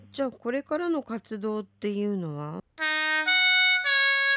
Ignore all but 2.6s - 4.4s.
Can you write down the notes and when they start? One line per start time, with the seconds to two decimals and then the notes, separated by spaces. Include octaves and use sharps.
2.81 D#4
3.27 F#5
3.86 C#5